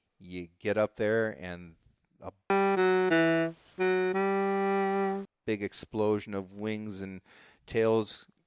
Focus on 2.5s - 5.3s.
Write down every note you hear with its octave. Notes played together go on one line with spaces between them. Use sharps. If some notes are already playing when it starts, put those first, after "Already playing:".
Already playing: G3
F#3
E3
F#3
G3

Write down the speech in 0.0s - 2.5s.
you get up there, and a